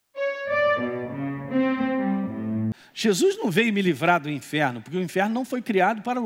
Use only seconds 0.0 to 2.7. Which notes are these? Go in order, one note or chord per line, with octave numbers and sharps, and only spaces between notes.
C#5
D5
B2
C#3
C4
G3
A2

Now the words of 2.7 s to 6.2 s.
Jesus não veio me livrar do inferno, porque o inferno não foi criado para o